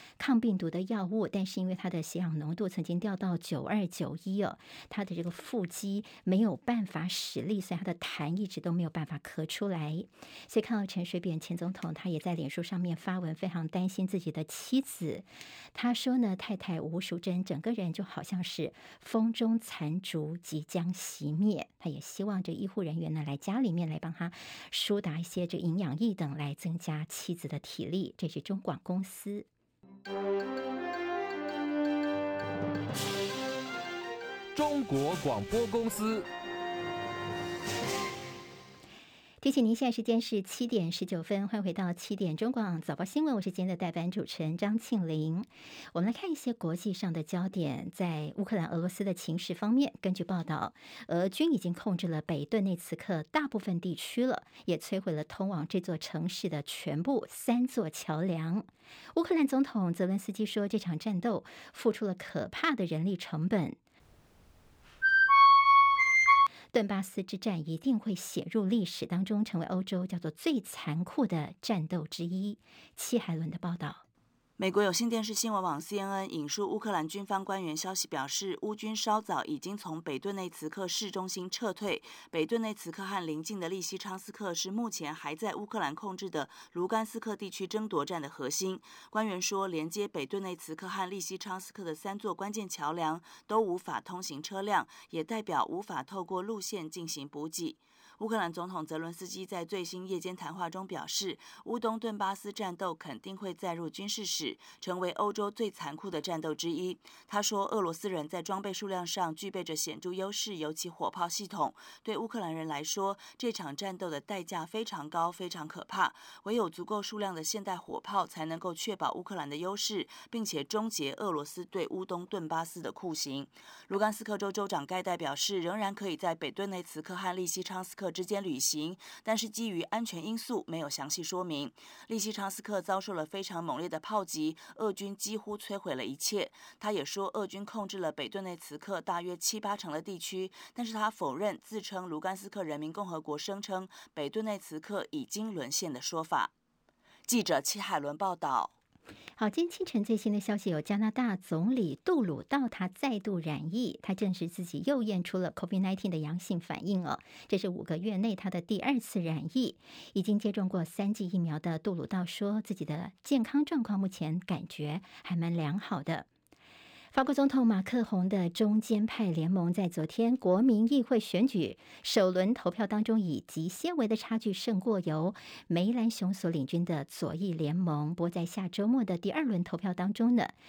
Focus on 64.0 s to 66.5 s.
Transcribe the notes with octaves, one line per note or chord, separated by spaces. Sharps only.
G6
C#6
C#6
C7
C#6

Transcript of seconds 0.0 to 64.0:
抗病毒的药物，但是因为她的血氧浓度曾经掉到九二九一哦，她的这个腹肌没有办法使力，所以她的痰一直都没有办法咳出来。所以看到陈水扁前总统，他也在脸书上面发文，非常担心自己的妻子。他说呢，太太吴淑珍整个人就好像是风中残烛。即将熄灭，他也希望这医护人员呢来家里面来帮他输打一些这营养液等，来增加妻子的体力。这是中广公司。中国广播公司。提醒您，现在时间是七点十九分，欢迎回到七点中广早报新闻，我是今天的代班主持人张庆玲。我们来看一些国际上的焦点，在乌克兰、俄罗斯的情势方面，根据报道，俄军已经控制了北顿内茨克大部分地区了，也摧毁了通往这座城市的全部三座桥梁。乌克兰总统泽伦斯基说，这场战斗付出了可怕的人力成本。